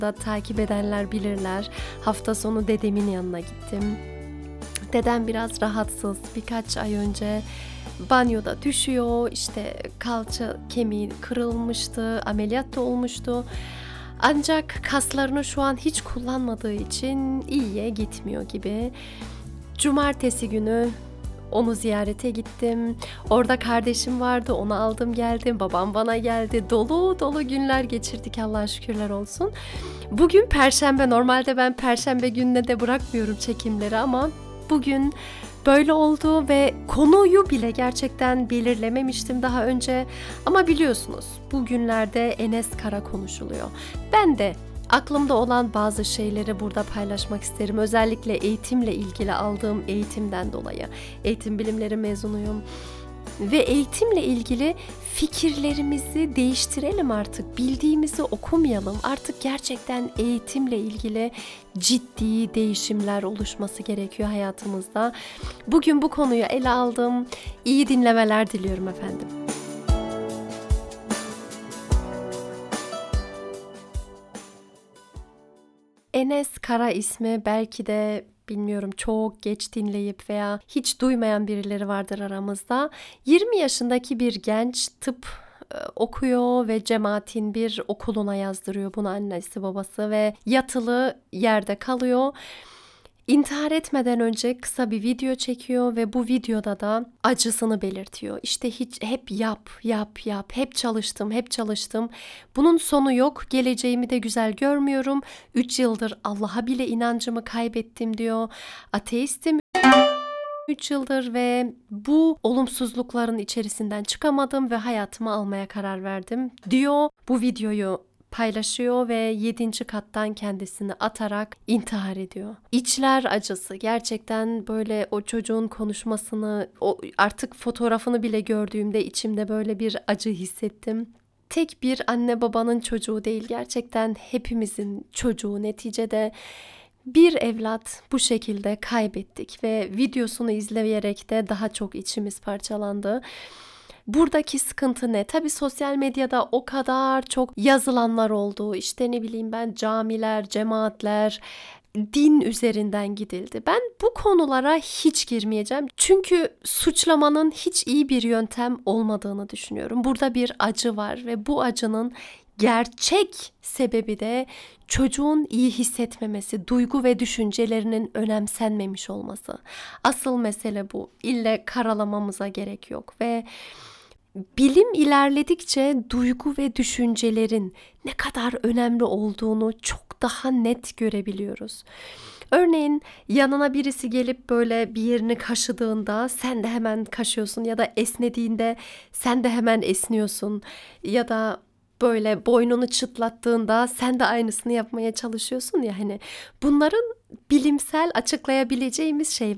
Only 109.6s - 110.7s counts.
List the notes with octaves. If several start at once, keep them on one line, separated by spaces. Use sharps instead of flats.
F#4
C4
D5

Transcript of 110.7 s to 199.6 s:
3 yıldır ve bu olumsuzlukların içerisinden çıkamadım ve hayatımı almaya karar verdim diyor. Bu videoyu paylaşıyor ve yedinci kattan kendisini atarak intihar ediyor. İçler acısı gerçekten böyle o çocuğun konuşmasını o artık fotoğrafını bile gördüğümde içimde böyle bir acı hissettim tek bir anne babanın çocuğu değil gerçekten hepimizin çocuğu neticede bir evlat bu şekilde kaybettik ve videosunu izleyerek de daha çok içimiz parçalandı. Buradaki sıkıntı ne? Tabii sosyal medyada o kadar çok yazılanlar oldu. İşte ne bileyim ben camiler, cemaatler, din üzerinden gidildi. Ben bu konulara hiç girmeyeceğim. Çünkü suçlamanın hiç iyi bir yöntem olmadığını düşünüyorum. Burada bir acı var ve bu acının gerçek sebebi de çocuğun iyi hissetmemesi, duygu ve düşüncelerinin önemsenmemiş olması. Asıl mesele bu. İlle karalamamıza gerek yok ve bilim ilerledikçe duygu ve düşüncelerin ne kadar önemli olduğunu çok daha net görebiliyoruz. Örneğin yanına birisi gelip böyle bir yerini kaşıdığında sen de hemen kaşıyorsun ya da esnediğinde sen de hemen esniyorsun ya da böyle boynunu çıtlattığında sen de aynısını yapmaya çalışıyorsun ya hani bunların bilimsel açıklayabileceğimiz şey